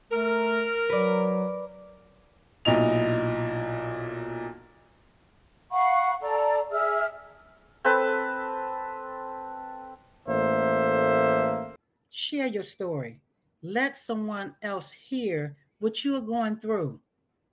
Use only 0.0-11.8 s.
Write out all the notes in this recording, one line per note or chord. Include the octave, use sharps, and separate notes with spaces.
A3 A#4
F#3 B4 D5
B1 A#2 D#4 E4 D#5 F7
F5 F#5 B5 C#6
A4 D5 A#5
G#4 E5 E6 F6
C4 A4 B4 A5
A1 A3 A#3 C5 E5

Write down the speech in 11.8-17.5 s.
Share your story. Let someone else hear what you are going through.